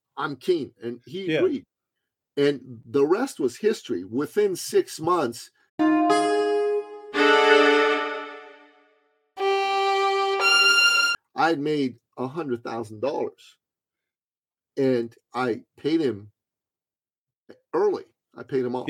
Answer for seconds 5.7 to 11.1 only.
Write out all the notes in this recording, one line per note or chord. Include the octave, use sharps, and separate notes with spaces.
D#4 F4
G#4
D4 G#4 A4 D#5 F#5
G4
F6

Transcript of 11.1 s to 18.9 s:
I'd made a $100,000. And I paid him early. I paid him off.